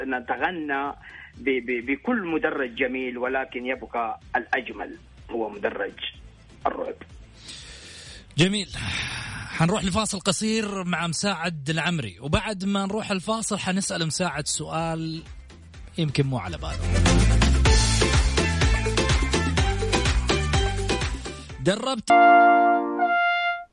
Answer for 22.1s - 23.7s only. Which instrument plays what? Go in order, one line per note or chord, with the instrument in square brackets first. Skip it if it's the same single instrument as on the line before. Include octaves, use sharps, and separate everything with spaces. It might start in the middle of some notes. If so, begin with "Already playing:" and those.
Already playing: [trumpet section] A#3 D4 F4 F5
F5